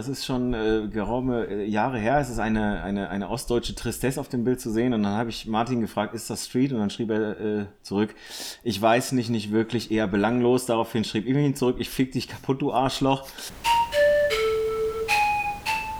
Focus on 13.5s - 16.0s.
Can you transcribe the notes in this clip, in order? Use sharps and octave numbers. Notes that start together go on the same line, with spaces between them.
A#5
D5
A4
G#5
A5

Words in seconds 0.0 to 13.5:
Das ist schon äh, geraume äh, Jahre her. Es ist eine, eine, eine ostdeutsche Tristesse auf dem Bild zu sehen. Und dann habe ich Martin gefragt, ist das Street? Und dann schrieb er äh, zurück, ich weiß nicht, nicht wirklich, eher belanglos. Daraufhin schrieb ich ihn zurück, ich fick dich kaputt, du Arschloch.